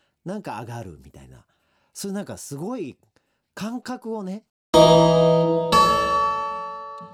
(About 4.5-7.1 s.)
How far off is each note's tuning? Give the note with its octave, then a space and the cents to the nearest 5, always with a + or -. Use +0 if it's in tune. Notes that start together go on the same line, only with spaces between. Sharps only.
E3 +0 D#4 +0 A#5 +0
A4 +0 C#5 +45 A5 +0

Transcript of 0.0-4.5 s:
なんか上がるみたいなそういうなんかすごい感覚をね